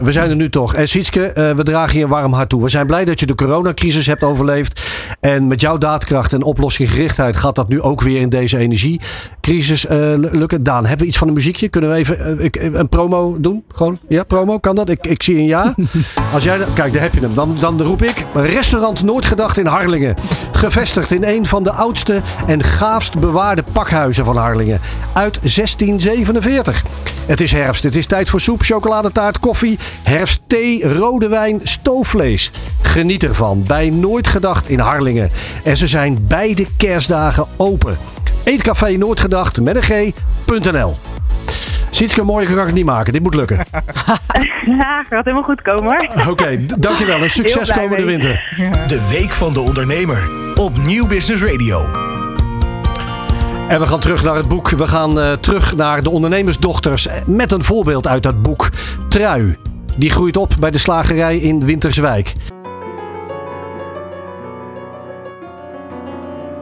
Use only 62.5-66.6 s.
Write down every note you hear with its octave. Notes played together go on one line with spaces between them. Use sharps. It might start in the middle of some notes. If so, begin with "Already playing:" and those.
Already playing: F#3
F#2 B4
F3 A4
G#4
F#2
A4
D3 C#5
F#2 B4
A4
F3
C#5
F#3 D5
F#3 C#5
B4
B2 A4
F#3 B4
C#5
F#3
D5
F#3 C#5
F#3 C#5
F2 F4
D4
F#3 C#4
F2 B3
C#4
F2
D4
D3
D4